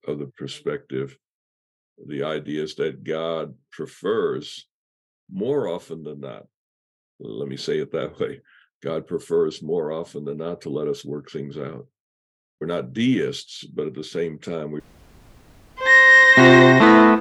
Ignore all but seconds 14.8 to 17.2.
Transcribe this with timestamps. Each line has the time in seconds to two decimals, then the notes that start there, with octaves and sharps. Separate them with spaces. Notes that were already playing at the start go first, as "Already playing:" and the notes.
15.81 C5 A#6
16.37 C3 F4 F#4
16.80 A3 B3 E4 B4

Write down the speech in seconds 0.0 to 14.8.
of the perspective, the idea is that God prefers more often than not. Let me say it that way. God prefers more often than not to let us work things out. We're not deists, but at the same time, we